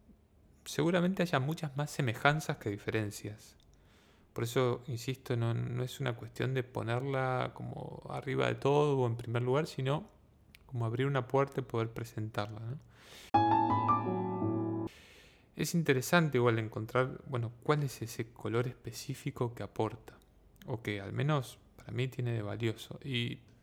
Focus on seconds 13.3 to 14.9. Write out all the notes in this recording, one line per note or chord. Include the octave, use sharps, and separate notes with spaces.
A2 G#5
A5
A2 B5
D6
F#3
A2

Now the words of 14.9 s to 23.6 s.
Es interesante igual encontrar, bueno, cuál es ese color específico que aporta, o que al menos para mí tiene de valioso. Y